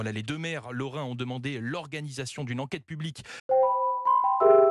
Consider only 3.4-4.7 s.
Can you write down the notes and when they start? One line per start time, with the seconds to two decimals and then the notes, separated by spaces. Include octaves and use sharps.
3.49 C5 G5
3.63 B5
4.05 B5 C6
4.24 G5
4.40 G4 G#4 A#4 E5 G5 E6